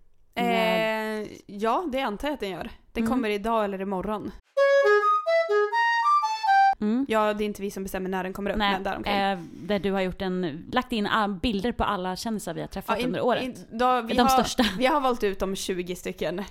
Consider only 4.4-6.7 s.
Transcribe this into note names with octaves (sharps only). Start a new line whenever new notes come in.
C#5
G#4
D#6
E5
G#4
A#5
D6
A5
G5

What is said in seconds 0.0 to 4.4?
Eh, ja, det antar jag att den gör. Den Mm. kommer idag eller imorgon.